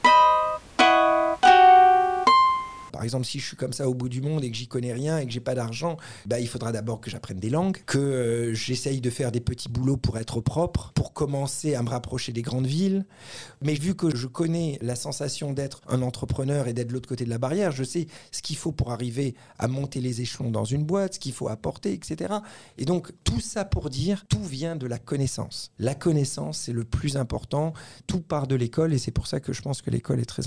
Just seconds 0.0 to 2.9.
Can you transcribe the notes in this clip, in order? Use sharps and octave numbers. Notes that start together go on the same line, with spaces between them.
C5 D#5 B5
E4 D#5 F#5 C#6
F#4 G4 F#5
C6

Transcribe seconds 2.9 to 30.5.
Par exemple, si je suis comme ça au bout du monde et que j'y connais rien et que j'ai pas d'argent, bah, il faudra d'abord que j'apprenne des langues, que euh, j'essaye de faire des petits boulots pour être propre, pour commencer à me rapprocher des grandes villes. Mais vu que je connais la sensation d'être un entrepreneur et d'être de l'autre côté de la barrière, je sais ce qu'il faut pour arriver à monter les échelons dans une boîte, ce qu'il faut apporter, etc. Et donc, tout ça pour dire, tout vient de la connaissance. La connaissance, c'est le plus important. Tout part de l'école et c'est pour ça que je pense que l'école est très